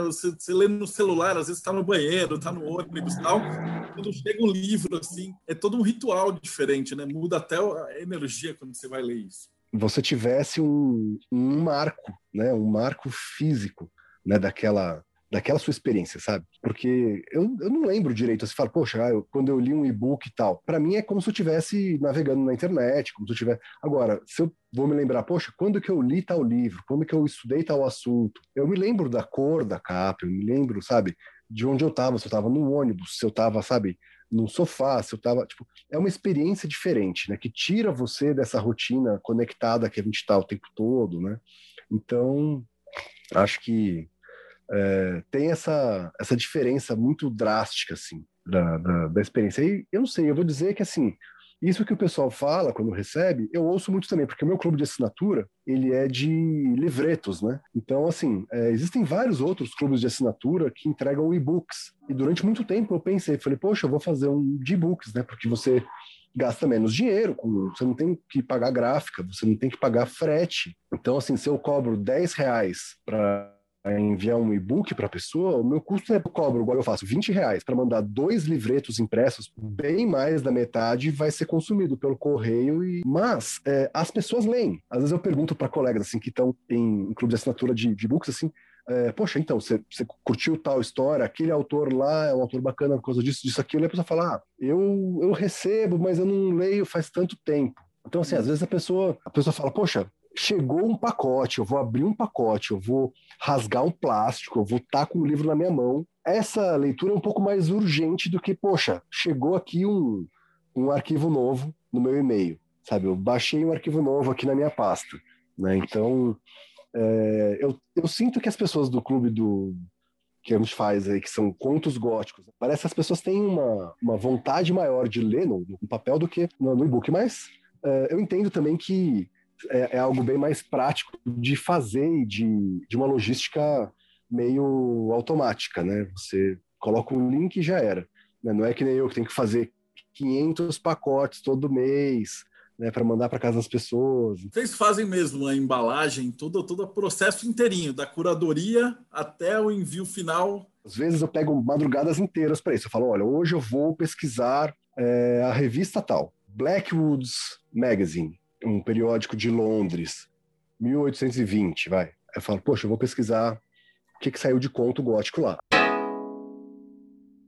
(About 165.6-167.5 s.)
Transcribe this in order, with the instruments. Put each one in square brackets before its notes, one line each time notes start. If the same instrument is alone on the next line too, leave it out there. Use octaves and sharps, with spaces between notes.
[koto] G#3 B3 C#4 E4 D#5 E5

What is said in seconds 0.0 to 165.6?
Você, você lê no celular, às vezes tá no banheiro, tá no ônibus e tal. Quando chega um livro, assim, é todo um ritual diferente, né? Muda até a energia quando você vai ler isso. Você tivesse um, um marco, né? Um marco físico, né? Daquela daquela sua experiência, sabe? Porque eu, eu não lembro direito. Você fala, poxa, eu, quando eu li um e-book e tal, para mim é como se eu estivesse navegando na internet, como se eu tivesse. Agora, se eu vou me lembrar, poxa, quando que eu li tal livro, quando que eu estudei tal assunto, eu me lembro da cor da capa, eu me lembro, sabe, de onde eu tava, se eu tava no ônibus, se eu tava, sabe, num sofá, se eu tava, tipo, é uma experiência diferente, né, que tira você dessa rotina conectada que a gente tá o tempo todo, né? Então, acho que é, tem essa, essa diferença muito drástica, assim, da, da, da, experiência. E eu não sei, eu vou dizer que, assim, isso que o pessoal fala quando recebe, eu ouço muito também, porque o meu clube de assinatura, ele é de livretos, né? Então, assim, é, existem vários outros clubes de assinatura que entregam e-books. E durante muito tempo eu pensei, falei, poxa, eu vou fazer um de e-books, né? Porque você gasta menos dinheiro, você não tem que pagar gráfica, você não tem que pagar frete. Então, assim, se eu cobro 10 reais para enviar um e-book para a pessoa, o meu custo é cobro, igual eu faço, 20 reais para mandar dois livretos impressos, bem mais da metade vai ser consumido pelo correio. E... Mas é, as pessoas leem. Às vezes eu pergunto para colegas assim que estão em, em, clube de assinatura de, de books assim. É, Poxa, então, você curtiu tal história, aquele autor lá é um autor bacana por causa disso, disso, aquilo, e a pessoa fala, ah, eu, eu recebo, mas eu não leio faz tanto tempo. Então, assim, às vezes a pessoa, a pessoa fala, poxa, chegou um pacote, eu vou abrir um pacote, eu vou rasgar um plástico, eu vou estar tá com o livro na minha mão. Essa leitura é um pouco mais urgente do que, poxa, chegou aqui um, um arquivo novo no meu e-mail, sabe? Eu baixei um arquivo novo aqui na minha pasta, né? Então, é, eu, eu sinto que as pessoas do clube do que a gente faz aí, que são contos góticos, parece que as pessoas têm uma, uma vontade maior de ler no, no papel do que no, no e-book, mas é, eu entendo também que é, é, algo bem mais prático de fazer e de, de uma logística meio automática, né? Você coloca um link e já era. Né? Não é que nem eu que tenho que fazer 500 pacotes todo mês, né, para mandar para casa das pessoas. Vocês fazem mesmo a embalagem, todo, todo o processo inteirinho, da curadoria até o envio final? Às vezes eu pego madrugadas inteiras para isso. Eu falo, olha, hoje eu vou pesquisar é, a revista tal, Blackwoods Magazine um periódico de Londres, 1820, vai. Aí eu falo, poxa, eu vou pesquisar o que, que saiu de conto gótico lá.